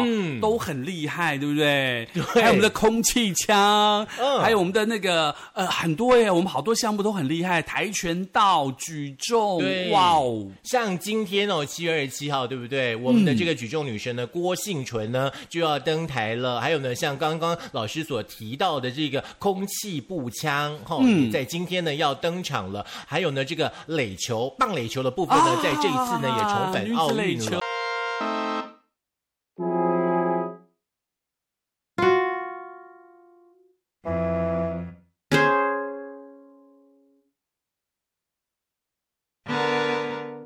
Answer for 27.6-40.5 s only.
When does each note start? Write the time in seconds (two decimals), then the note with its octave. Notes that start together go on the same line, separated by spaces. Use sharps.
27.61 A#4 C5 F5
28.21 A3 C4 D#4 E5
29.59 F3 F#3 C4 E4 G#4
31.98 F4 F#4
34.06 F2 E3
35.32 C#4 G#4 C5
39.46 D3 B3 A#4